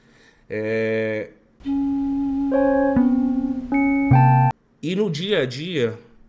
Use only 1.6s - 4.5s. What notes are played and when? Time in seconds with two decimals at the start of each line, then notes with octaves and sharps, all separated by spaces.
1.64 C#4
2.52 C5 C#5 G#5
2.96 B3 C4
3.72 C#4 C#7
4.11 C3 A#3 G5 A5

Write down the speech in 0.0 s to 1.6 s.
É...